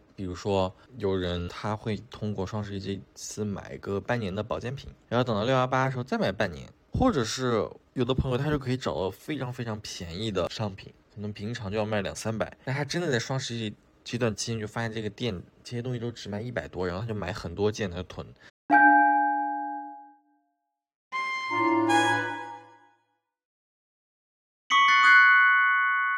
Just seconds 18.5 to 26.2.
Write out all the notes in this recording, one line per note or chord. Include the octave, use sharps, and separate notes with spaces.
D4 F5 G#5 G6
C6
A2 D4 F4 A#5
B4 G#5
C#6 D#6 B6 C#7 F#7
F#6 A6 C7
D#6 F#6 G#6 C7